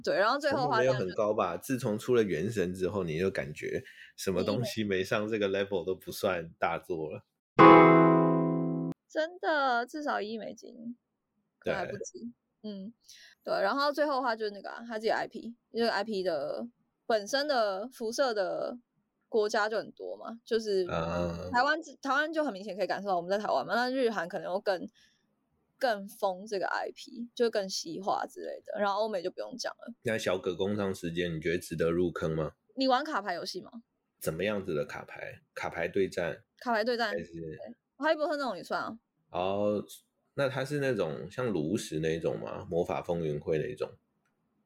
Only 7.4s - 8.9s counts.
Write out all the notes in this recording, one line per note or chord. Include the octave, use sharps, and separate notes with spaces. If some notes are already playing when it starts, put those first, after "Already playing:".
E3 C4 F#4 G#4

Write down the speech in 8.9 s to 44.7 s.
真的，至少一亿美金，可还不止。嗯，对。然后最后的话就是那个他自己 IP，因为 IP 的 本身的辐射的国家就很多嘛，就是台湾，台湾就很明显可以感受到我们在台湾嘛。那日韩可能又更。更疯这个 IP 就更西化之类的，然后欧美就不用讲了。那小葛工商时间，你觉得值得入坑吗？你玩卡牌游戏吗？怎么样子的卡牌？卡牌对战？卡牌对战？还是哈利波特那种也算啊？哦，那它是那种像炉石那种吗？魔法风云会那种？